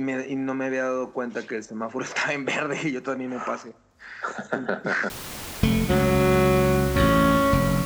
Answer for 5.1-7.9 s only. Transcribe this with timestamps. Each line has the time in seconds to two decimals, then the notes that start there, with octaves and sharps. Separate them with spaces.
5.63 F1 A3
5.90 C#2 F#3
6.96 A1 F2 C#4
7.53 F1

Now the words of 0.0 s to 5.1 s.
me, y no me había dado cuenta que el semáforo estaba en verde y yo también me pasé.